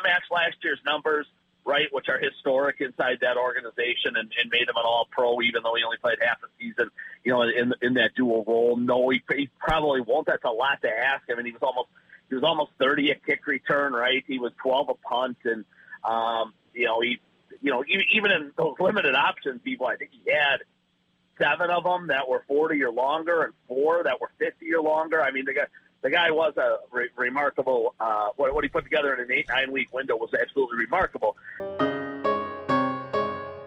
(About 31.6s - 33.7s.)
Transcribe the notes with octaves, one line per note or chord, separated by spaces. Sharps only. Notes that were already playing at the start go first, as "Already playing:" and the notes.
Already playing: G3
C#3 D#5
G#3 C#5
C3 C#5
G#3 C#5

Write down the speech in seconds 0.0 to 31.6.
to match last year's numbers? Right, which are historic inside that organization, and, and made him an All-Pro, even though he only played half a season. You know, in in that dual role. No, he, he probably won't. That's a lot to ask. I mean, he was almost he was almost 30 a kick return, right? He was 12 a punt, and um, you know he, you know even, even in those limited options, people, I think he had seven of them that were 40 or longer, and four that were 50 or longer. I mean, the guy, the guy was a re- remarkable. Uh, what, what he put together in an eight nine week window was absolutely remarkable.